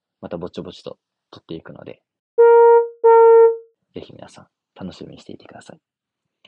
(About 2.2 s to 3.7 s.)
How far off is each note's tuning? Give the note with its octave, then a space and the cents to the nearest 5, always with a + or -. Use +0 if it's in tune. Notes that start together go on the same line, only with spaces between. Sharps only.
A#4 +5
A#4 -30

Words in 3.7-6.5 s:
ぜひ皆さん楽しみにしていてください。